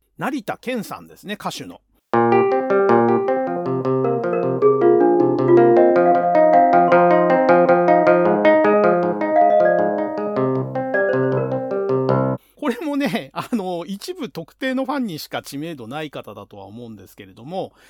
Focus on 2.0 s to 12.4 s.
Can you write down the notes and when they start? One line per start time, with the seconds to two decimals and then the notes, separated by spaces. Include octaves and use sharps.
2.13 A#2
2.32 G4
2.52 C4
2.70 G3
2.89 A#2
3.09 G4
3.28 C4
3.47 F3
3.66 C3
3.85 C3
4.04 A#3 A#4
4.24 F3
4.33 A#4
4.43 C3
4.62 C3 G#4
4.81 A#3 F4
5.00 F3 D4
5.20 C3 D#4
5.39 C3
5.48 F4
5.57 A#3
5.77 C4 D#5
5.96 F3
6.06 F5
6.15 F3
6.23 F5
6.34 D#4 D#5
6.53 C4 F5
6.73 F3 G5
6.88 C6
6.92 F3 A#5
7.11 D#4 C6
7.30 C4 A#5
7.49 F3 G#5
7.68 F3 G5
7.88 D#4 F5
8.07 F3 D#5
8.25 G#2
8.45 D#4
8.64 G#3
8.84 F3
9.03 G#2
9.21 D#4 D#5
9.36 F5
9.41 G#3
9.50 D#5
9.60 F3 D5
9.79 G#2
9.98 D#4
10.18 G#3
10.36 C3
10.55 C2
10.75 C4
10.94 G3 D5
11.09 C3 C5
11.23 C5
11.32 C2
11.37 A#4
11.52 C4
11.71 G3
11.89 C3
12.09 C2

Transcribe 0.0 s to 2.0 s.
成田健さんですね、歌手の。